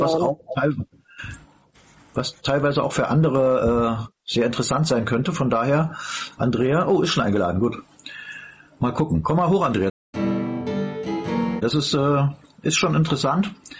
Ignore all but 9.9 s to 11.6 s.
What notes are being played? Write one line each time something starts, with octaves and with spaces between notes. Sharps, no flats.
F2 B2 D3 G3 A3 E4
D3 G3 A4
F3 C4 E4 G#4
D2 E3 F#3 G3 A#3 A#4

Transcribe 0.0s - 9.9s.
was auch teilweise was teilweise auch für andere äh, sehr interessant sein könnte. Von daher, Andrea, oh, ist schon eingeladen, gut. Mal gucken. Komm mal hoch, Andrea.